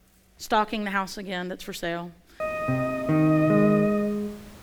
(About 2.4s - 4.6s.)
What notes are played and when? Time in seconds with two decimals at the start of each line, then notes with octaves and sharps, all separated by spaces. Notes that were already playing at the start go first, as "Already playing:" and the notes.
Already playing: D#5
2.68 C3
3.09 D#3 D#5
3.50 G#3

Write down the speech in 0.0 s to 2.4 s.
stalking the house again that's for sale,